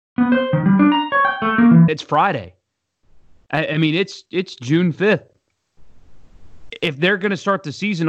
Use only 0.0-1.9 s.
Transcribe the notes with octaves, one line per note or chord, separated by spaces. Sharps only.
B3
C5
D#3
G3
D4
A#5
C#5
G5
A3
A#3
E3